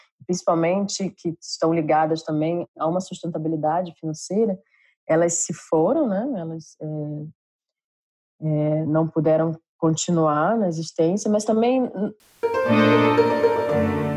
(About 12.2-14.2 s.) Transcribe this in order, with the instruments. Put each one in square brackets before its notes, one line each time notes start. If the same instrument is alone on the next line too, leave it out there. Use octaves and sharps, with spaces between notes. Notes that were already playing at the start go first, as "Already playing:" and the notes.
[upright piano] A#4
C5
[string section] A#2 A3 D4 A4 D#5 [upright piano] D5
[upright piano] C5
A#4
A4
A#4
D5
A#4
D5
[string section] F#2 D3 A3 [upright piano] D5